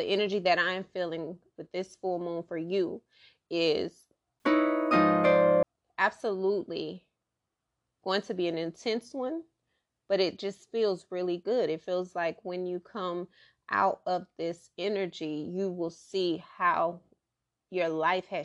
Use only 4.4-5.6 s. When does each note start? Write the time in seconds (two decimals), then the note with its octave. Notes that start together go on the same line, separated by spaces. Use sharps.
4.45 D#4 E4 B4 C#5
4.91 G#2 F3 D#4 F4 D#5 D#6
5.24 C5 D5